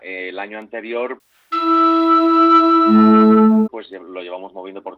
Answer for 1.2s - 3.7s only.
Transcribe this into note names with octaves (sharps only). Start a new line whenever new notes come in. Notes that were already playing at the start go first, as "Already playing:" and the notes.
E4 E6
A3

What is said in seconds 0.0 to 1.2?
eh, el año anterior,